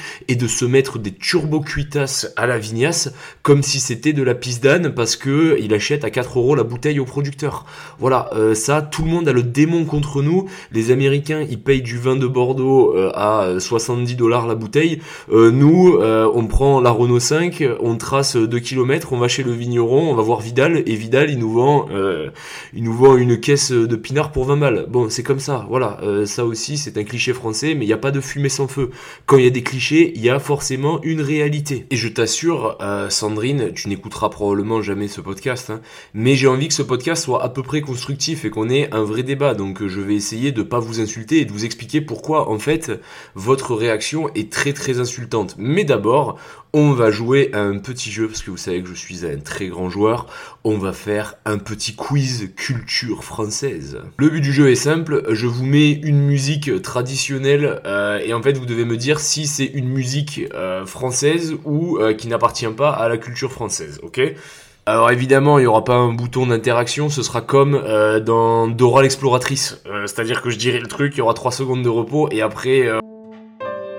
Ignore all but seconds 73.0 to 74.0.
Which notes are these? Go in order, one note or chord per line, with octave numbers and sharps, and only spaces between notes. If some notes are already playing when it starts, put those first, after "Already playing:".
Already playing: A3
C5
G3 D5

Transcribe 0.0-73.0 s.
et de se mettre des turbo cuitas à la vignasse comme si c'était de la pisse d'âne parce que il achète à 4 euros la bouteille au producteur. Voilà, ça, tout le monde a le démon contre nous. Les Américains, ils payent du vin de Bordeaux à 60 70 dollars la bouteille. Euh, nous, euh, on prend la Renault 5, on trace 2 km, on va chez le vigneron, on va voir Vidal, et Vidal, il nous vend, euh, il nous vend une caisse de pinard pour 20 balles. Bon, c'est comme ça, voilà. ça aussi, c'est un cliché français, mais il n'y a pas de fumée sans feu. Quand il y a des clichés, il y a forcément une réalité. Et je t'assure, Sandrine, tu n'écouteras probablement jamais ce podcast, hein, mais j'ai envie que ce podcast soit à peu près constructif et qu'on ait un vrai débat. Donc je vais essayer de pas vous insulter et de vous expliquer pourquoi en fait votre réaction est très très insultante. Mais d'abord, on va jouer à un petit jeu parce que vous savez que je suis un très grand joueur. On va faire un petit quiz culture française. Le but du jeu est simple, je vous mets une musique traditionnelle euh, et en fait vous devez me dire si c'est une musique euh, française ou euh, qui n'appartient pas à la culture française, ok? Alors évidemment, il n'y aura pas un bouton d'interaction, ce sera comme dans Dora l'exploratrice. C'est-à-dire que je dirai le truc, il y aura 3 secondes de repos, et après,